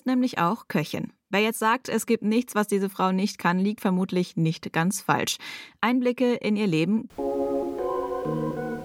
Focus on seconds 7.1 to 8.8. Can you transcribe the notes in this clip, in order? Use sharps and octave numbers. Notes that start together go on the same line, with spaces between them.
C#4 F4 G#4
F#4 B4 C5
D#3 A#3 B4 C5
A#3 F#5